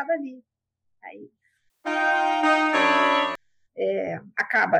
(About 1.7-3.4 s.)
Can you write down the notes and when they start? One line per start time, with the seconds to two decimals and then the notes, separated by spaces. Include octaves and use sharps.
1.86 D#4 F4 G5
2.43 D#4
2.74 F#2 D4 D#4 C#5 E5 B5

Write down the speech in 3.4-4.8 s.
é, acaba,